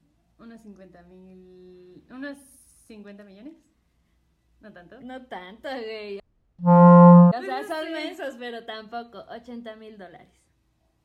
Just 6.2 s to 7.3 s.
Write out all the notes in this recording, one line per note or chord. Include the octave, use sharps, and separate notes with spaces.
F3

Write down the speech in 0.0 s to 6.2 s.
Unos 50 mil. ¿Unos 50 millones? ¿No tanto? No tanto, güey.